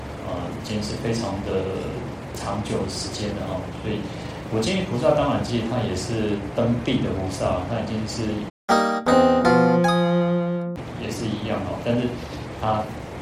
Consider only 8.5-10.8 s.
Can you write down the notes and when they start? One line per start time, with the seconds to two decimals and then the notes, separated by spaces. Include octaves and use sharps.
8.69 G3 A#3 D#4
9.07 E2 C4 D#4
9.45 B2 F3 F4
9.84 G#5 D#6